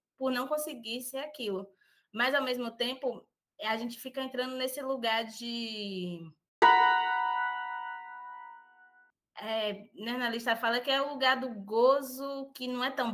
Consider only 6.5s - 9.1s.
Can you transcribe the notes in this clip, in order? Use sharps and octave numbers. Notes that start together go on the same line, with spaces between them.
F#5 A#5 B5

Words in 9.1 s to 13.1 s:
É, né, na lista fala que é o lugar do gozo que não é tão